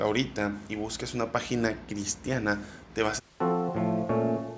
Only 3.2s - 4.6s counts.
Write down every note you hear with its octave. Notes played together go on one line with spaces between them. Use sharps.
F3 C4 F#4 A4
A2 F3 A3
A#2 A3 C#4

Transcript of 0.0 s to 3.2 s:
ahorita y buscas una página cristiana, te vas